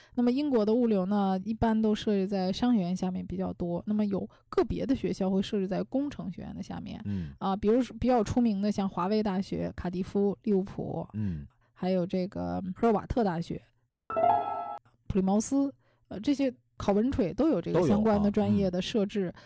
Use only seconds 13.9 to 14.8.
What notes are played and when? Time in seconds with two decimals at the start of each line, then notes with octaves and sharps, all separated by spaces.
14.10 E6
14.16 E5
14.23 F5
14.29 G#5